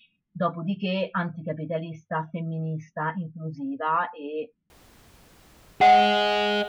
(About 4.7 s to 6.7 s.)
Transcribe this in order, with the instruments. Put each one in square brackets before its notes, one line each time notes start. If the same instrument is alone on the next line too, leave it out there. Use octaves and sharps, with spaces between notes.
[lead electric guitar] G#4 D#5 [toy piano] F#5